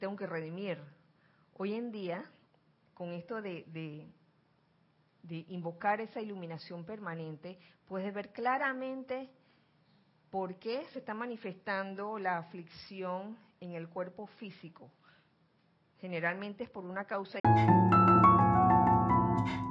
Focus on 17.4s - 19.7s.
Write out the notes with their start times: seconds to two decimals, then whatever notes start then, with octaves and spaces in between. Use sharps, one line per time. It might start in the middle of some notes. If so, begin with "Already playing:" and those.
17.44 A2 G#5
17.68 F#3 A5
17.92 F#3 E6
18.08 E6
18.15 A2
18.24 C#6
18.39 B1 G#5
18.55 F#5
18.63 B1
18.70 A5
18.87 A2 A5
19.10 B1 B5
19.34 G#1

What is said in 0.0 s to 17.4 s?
tengo que redimir. Hoy en día, con esto de, de, invocar esa iluminación permanente, puedes ver claramente ¿Por qué se está manifestando la aflicción en el cuerpo físico? Generalmente es por una causa